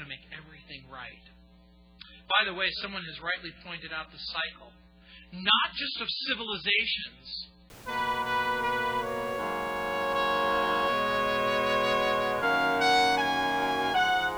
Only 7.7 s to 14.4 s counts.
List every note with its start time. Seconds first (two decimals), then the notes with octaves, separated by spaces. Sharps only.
7.86 B2 A#3 B4
8.24 B4
8.61 B4
9.00 C#5
9.38 G#2 F#3 A#3
10.14 C#5
10.89 B2 G#3
12.41 F#2 D#3 F#3 A#3 F5
12.78 F#5
13.17 G#5
13.93 G#2 F3 G#3 F#5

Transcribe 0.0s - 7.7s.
to make everything right. By the way, someone has rightly pointed out the cycle, not just of civilizations